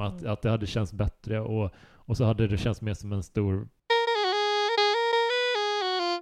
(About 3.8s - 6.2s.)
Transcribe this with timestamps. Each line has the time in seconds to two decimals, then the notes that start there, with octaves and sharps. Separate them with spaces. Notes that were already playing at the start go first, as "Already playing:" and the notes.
3.90 A#4
4.08 A#4
4.16 G#4
4.24 F#4
4.33 G#4
4.69 A#4
4.78 G#4
4.94 A#4
5.13 A#4
5.30 B4
5.55 G#4
5.82 F#4
5.99 F4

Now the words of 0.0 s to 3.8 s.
Att, Mm. att det hade känts bättre och, och så hade det känts mer som en stor